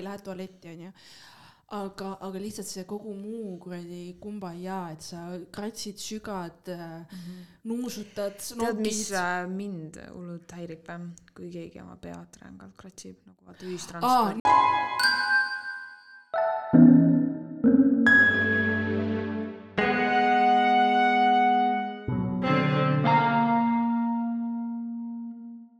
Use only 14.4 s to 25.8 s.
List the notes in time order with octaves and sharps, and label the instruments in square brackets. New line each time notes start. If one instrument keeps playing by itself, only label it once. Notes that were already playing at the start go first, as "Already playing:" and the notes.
[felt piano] G#5 B5 C6
[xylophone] F#6 G6
[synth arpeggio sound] E5 F#5 A5
E3 B3 C#4 D#4
A#3 C4 C#4
[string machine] G2 A3 [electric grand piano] G#6
[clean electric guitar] G#3 B3 [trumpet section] F#5
[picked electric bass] B2 F#3
[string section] D3 C4
[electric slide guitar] A#3 F5 G5 A#5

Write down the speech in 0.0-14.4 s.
lähed tualetti, onju. aga, aga lihtsalt see kogu muu kuradi kumbaya, et sa kratsid, sügad mm, -hmm. nuusutad, tead, mis äh, mind hullult häirib, kui keegi oma pead rängalt kratsib, nagu vaata aa, ühistranspordis.